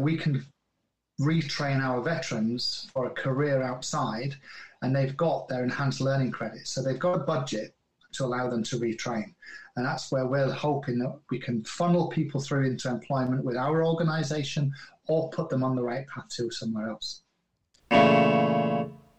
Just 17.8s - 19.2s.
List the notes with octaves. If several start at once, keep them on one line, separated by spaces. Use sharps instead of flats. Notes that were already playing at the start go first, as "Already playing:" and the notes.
A#2 C#3 E3 A3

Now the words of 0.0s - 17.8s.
we can retrain our veterans for a career outside, and they've got their enhanced learning credits. So they've got a budget to allow them to retrain. And that's where we're hoping that we can funnel people through into employment with our organization or put them on the right path to somewhere else.